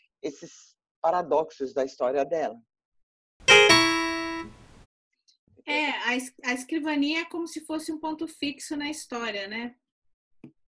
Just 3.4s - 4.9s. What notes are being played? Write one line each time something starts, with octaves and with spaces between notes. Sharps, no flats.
G#4 A#4 C5
E4 A#5 C#6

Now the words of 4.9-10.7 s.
É, a, a escrivaninha é como se fosse um ponto fixo na história, né?